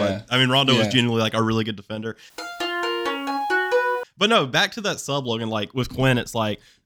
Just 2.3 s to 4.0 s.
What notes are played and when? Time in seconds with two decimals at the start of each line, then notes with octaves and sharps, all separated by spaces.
2.38 F5
2.60 F4
2.83 A#4
3.06 C#4
3.27 G#5
3.50 F#4
3.71 B4